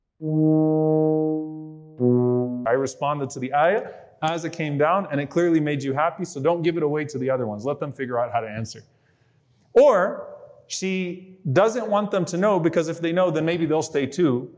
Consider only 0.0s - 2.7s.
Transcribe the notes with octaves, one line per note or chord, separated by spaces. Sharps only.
D#3
B2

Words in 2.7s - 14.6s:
I responded to the ayah as it came down and it clearly made you happy, so don't give it away to the other ones. Let them figure out how to answer. Or she doesn't want them to know because if they know, then maybe they'll stay too.